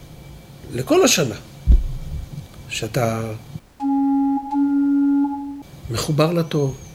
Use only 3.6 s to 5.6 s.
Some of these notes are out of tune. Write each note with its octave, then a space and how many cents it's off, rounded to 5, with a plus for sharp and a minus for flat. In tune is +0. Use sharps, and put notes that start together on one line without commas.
C#4 -10
C#4 +25